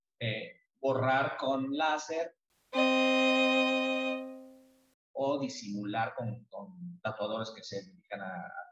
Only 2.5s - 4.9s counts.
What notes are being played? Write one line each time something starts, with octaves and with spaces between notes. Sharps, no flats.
C4 D#5